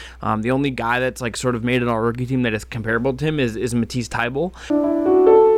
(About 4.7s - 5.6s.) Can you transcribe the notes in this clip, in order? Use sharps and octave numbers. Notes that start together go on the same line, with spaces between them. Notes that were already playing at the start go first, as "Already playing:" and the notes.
Already playing: D4 E4
E4
F#4
A4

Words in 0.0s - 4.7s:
Um, the only guy that's like sort of made an all rookie team that is comparable to him is, is Matisse Thybulle,